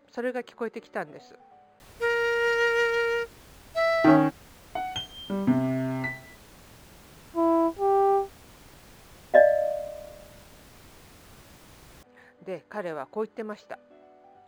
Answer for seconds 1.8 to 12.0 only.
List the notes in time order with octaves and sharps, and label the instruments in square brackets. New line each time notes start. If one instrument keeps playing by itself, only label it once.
[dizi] A#4
E5
[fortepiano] D#3 C#4
[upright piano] F#5
G7
G3
C3
B6
[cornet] E4
G4
[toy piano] D5 D#5 F5